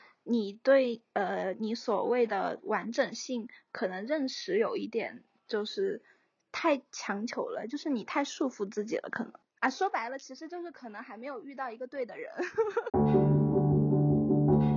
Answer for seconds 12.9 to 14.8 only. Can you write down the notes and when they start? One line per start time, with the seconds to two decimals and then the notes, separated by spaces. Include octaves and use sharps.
12.94 D2
13.13 D3 G3
13.33 D2
13.52 D3 G3
13.71 D2
13.90 D3 G3
14.09 D2
14.29 D3 G3
14.48 D2